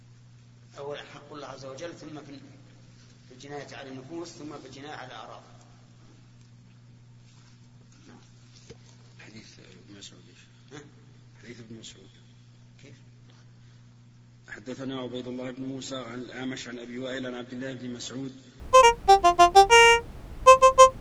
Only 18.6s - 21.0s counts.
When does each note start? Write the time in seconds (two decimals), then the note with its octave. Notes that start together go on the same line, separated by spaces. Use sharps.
18.74 C5
18.83 A#4
19.09 G4
19.24 F4
19.39 F4
19.56 G4
19.71 A#4
20.47 C5
20.62 C5
20.79 C5